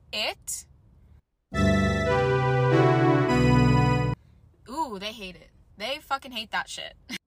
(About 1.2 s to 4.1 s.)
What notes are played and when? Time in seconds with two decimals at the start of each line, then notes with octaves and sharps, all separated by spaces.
1.53 D2 G2 E5 A6 B6
2.05 C3 G4 B4
2.71 D3 E4 F#4
3.28 B1 D3 B3 B5 D#7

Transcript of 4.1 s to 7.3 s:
Ooh, they hate it. They fucking hate that shit.